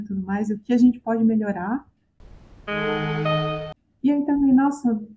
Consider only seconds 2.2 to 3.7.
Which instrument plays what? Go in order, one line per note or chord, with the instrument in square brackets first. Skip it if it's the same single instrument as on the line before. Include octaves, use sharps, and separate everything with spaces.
[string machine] D#3 A4 F#5 [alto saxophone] G#3
[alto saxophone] D#5